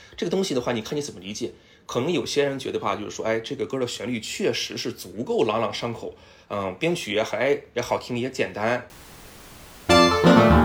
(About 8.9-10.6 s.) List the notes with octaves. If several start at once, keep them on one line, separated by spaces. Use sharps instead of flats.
F2 F4 D5 A5 C7
A4
D#3 F3 A#3 C4 D4
A#2 A3
D#2 A#2